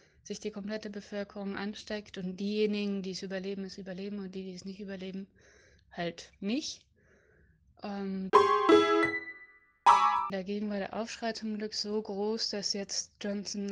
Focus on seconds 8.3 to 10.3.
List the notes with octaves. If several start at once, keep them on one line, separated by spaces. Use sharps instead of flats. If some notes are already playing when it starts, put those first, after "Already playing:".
G4 G#4 C6 C#6
E4 G#4
B6
G#5 A#5 B5 C#6 D6 E6